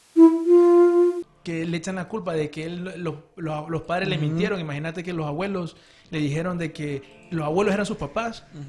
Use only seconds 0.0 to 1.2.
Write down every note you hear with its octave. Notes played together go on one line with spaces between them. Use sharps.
E4
F4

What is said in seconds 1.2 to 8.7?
que le echan la culpa de que él, los, los- los padres le mintieron. Imagínate que los abuelos le dijeron de que los abuelos eran sus papás